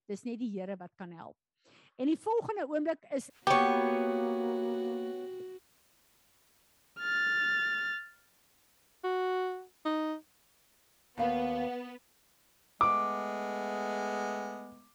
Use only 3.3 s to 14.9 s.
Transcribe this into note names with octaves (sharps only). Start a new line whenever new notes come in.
A#3 B3 F#4 G4 C#5
F6 A6
F#4
D#4
D#2 B3 F5
G#3 A3 B3 D6